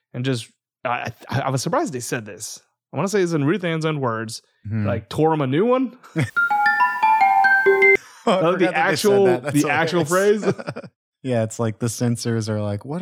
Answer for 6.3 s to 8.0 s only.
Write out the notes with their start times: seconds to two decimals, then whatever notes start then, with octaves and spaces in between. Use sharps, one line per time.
6.37 F6
6.50 G#5
6.66 A6
6.80 B5
7.03 A5
7.21 G5
7.44 G6
7.66 G4
7.82 C7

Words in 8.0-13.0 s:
Oh, the forgot that they said actual- that. The actual phrase. yeah, it's like the censors are like, what?